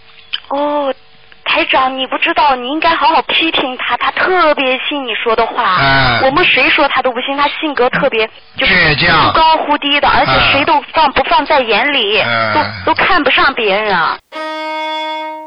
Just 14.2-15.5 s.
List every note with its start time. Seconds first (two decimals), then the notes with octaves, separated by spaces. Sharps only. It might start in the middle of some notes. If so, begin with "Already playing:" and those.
14.33 D#4